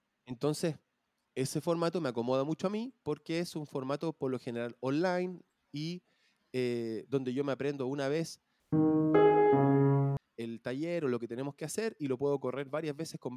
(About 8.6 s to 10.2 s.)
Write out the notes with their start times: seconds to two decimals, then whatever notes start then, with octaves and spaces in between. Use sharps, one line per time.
8.72 D#3
9.14 G#4
9.52 C#3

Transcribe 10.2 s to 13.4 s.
el taller o lo que tenemos que hacer y lo puedo correr varias veces con